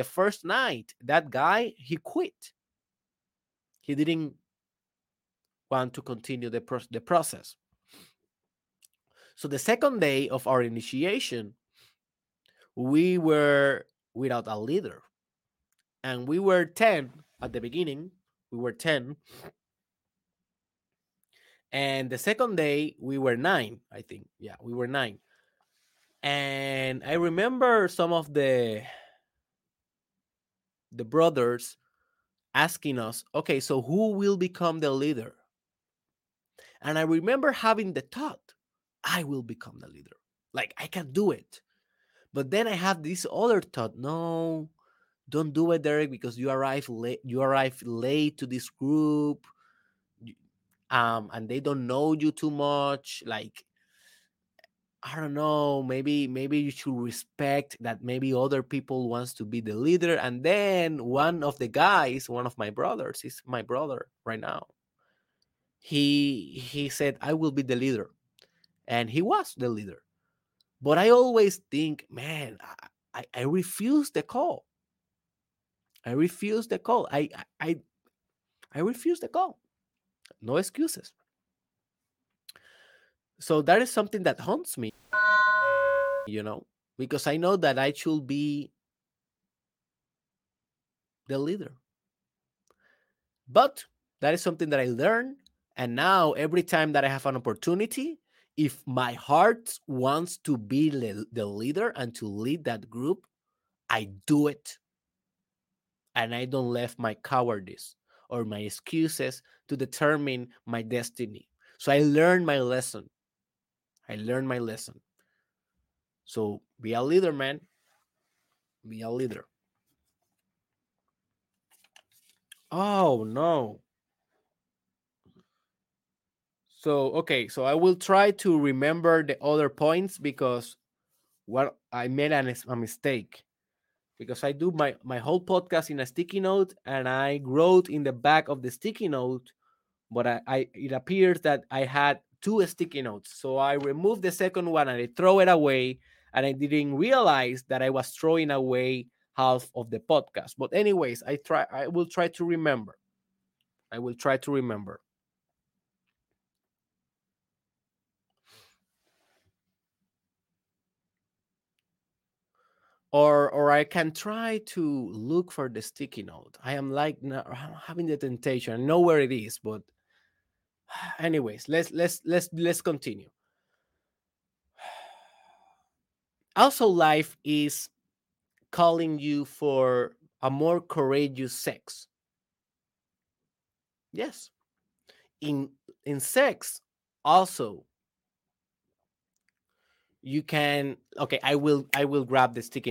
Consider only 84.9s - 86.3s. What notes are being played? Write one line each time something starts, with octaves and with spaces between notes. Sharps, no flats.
D#5 C6 F#6
C#5